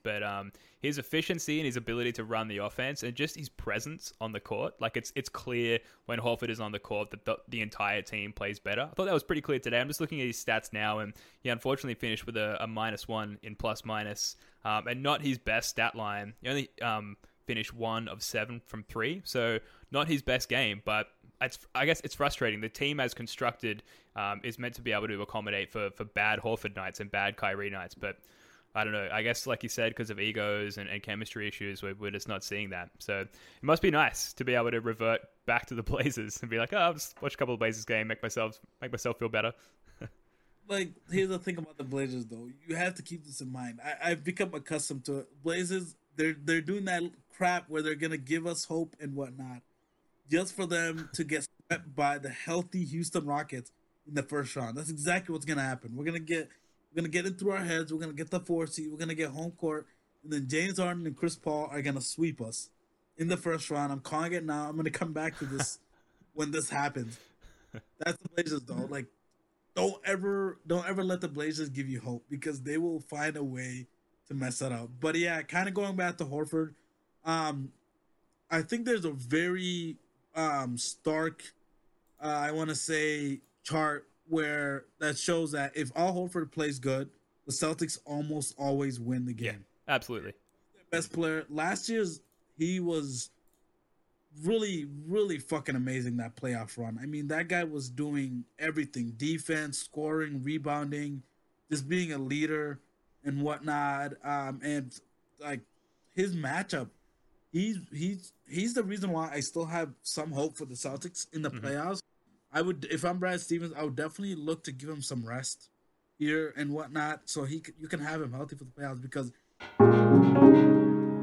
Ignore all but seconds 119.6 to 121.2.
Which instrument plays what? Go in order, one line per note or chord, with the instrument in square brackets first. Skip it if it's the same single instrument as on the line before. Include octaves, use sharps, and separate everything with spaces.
[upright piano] A#2 G#3
C#3 F#3
C#4
C#3 G#3 D#4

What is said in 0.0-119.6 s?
But um, his efficiency and his ability to run the offense and just his presence on the court, like it's it's clear when Horford is on the court that the, the entire team plays better. I thought that was pretty clear today. I'm just looking at his stats now, and he unfortunately finished with a, a minus one in plus minus, um, and not his best stat line. He only um, finished one of seven from three, so not his best game, but it's I guess it's frustrating. The team as constructed um, is meant to be able to accommodate for, for bad Horford nights and bad Kyrie nights, but I don't know. I guess like you said, because of egos and, and chemistry issues, we're, we're just not seeing that. So it must be nice to be able to revert back to the Blazers and be like, oh, I'll just watch a couple of Blazers game, make myself make myself feel better. Like here's the thing about the Blazers, though. You have to keep this in mind. I, I've become accustomed to it. Blazers, they're they're doing that crap where they're gonna give us hope and whatnot, just for them to get swept by the healthy Houston Rockets in the first round. That's exactly what's gonna happen. We're gonna get we're gonna get it through our heads. We're gonna get the four seed. We're gonna get home court, and then James Harden and Chris Paul are gonna sweep us in the first round. I'm calling it now. I'm gonna come back to this when this happens. That's the Blazers, though. Like don't ever don't ever let the Blazers give you hope because they will find a way to mess that up. But yeah, kind of going back to Horford, um, I think there's a very um stark, uh, I want to say chart where that shows that if Al Horford plays good, the Celtics almost always win the game Yeah, Absolutely. best player. Last year's he was really, really fucking amazing that playoff run. I mean, that guy was doing everything: defense, scoring, rebounding, just being a leader and whatnot. Um, and like his matchup, he's he's he's the reason why I still have some hope for the Celtics in the playoffs. I would, if I'm Brad Stevens, I would definitely look to give him some rest here and whatnot, so he you can have him healthy for the playoffs because